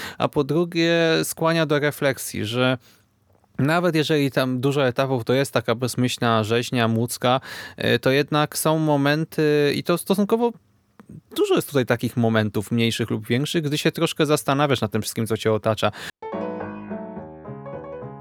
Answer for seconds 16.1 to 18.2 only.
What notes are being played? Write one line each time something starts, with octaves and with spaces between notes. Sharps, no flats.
A4
G#2 F#3 A3 C#5
B4
G#1
G#2 F#3 A3
D#2
C#3 G#3
C#5
D#2 B4
C#5
B4
C#3 G#3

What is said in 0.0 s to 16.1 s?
a po drugie skłania do refleksji, że nawet jeżeli tam dużo etapów to jest taka bezmyślna rzeźnia, młódzka, e, to jednak są momenty i to stosunkowo dużo jest tutaj takich momentów mniejszych lub większych, gdy się troszkę zastanawiasz nad tym wszystkim, co cię otacza,